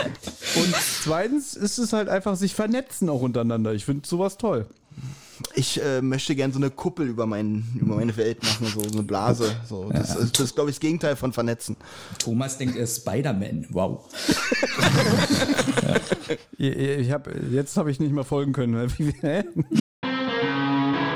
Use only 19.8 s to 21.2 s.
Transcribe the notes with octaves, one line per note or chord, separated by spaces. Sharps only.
C4
A#3
C#3
D3 E3